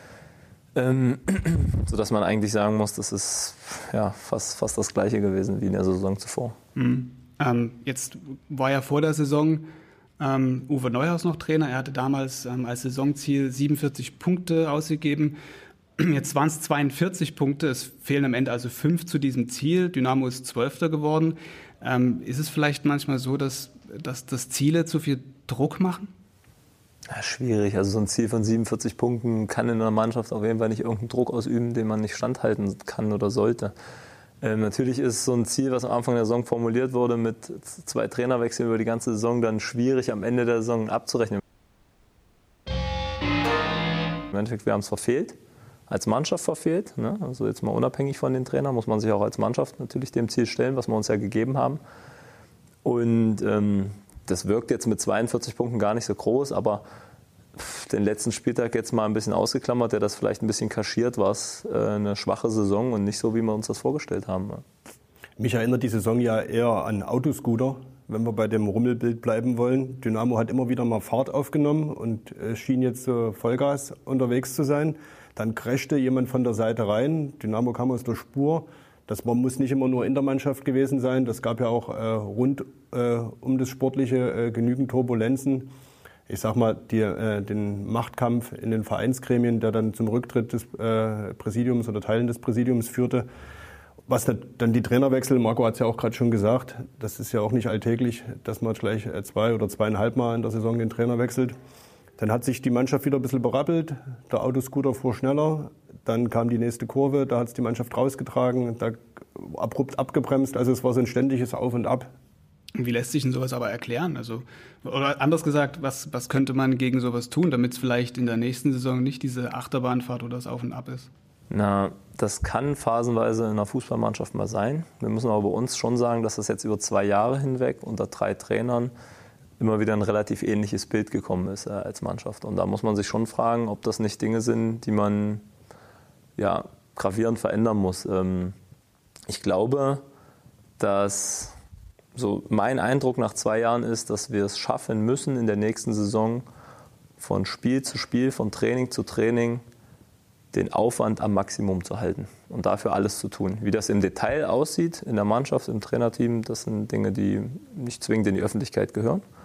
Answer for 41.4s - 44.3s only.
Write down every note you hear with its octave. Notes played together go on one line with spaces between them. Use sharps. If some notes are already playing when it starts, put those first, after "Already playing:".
C2 F2 C5 G#5
G#1 E3 F#3 D4 G#4 C6
C#2 D#3 A#3 D#4 F4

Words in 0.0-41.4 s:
Ähm, sodass man eigentlich sagen muss, das ist ja, fast, fast das Gleiche gewesen wie in der Saison zuvor. Mhm. Ähm, jetzt war ja vor der Saison ähm, Uwe Neuhaus noch Trainer. Er hatte damals ähm, als Saisonziel 47 Punkte ausgegeben. Jetzt waren es 42 Punkte, es fehlen am Ende also fünf zu diesem Ziel. Dynamo ist Zwölfter geworden. Ähm, ist es vielleicht manchmal so, dass, dass, dass Ziele zu viel Druck machen? Ja, schwierig. Also so ein Ziel von 47 Punkten kann in einer Mannschaft auf jeden Fall nicht irgendeinen Druck ausüben, den man nicht standhalten kann oder sollte. Ähm, natürlich ist so ein Ziel, was am Anfang der Saison formuliert wurde, mit zwei Trainerwechseln über die ganze Saison dann schwierig am Ende der Saison abzurechnen.